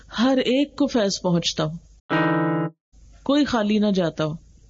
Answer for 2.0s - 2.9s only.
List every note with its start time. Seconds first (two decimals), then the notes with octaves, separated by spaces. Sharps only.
2.11 D3 E3 D#4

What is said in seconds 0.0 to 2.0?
ہر ایک کو فیض پہنچتا ہو۔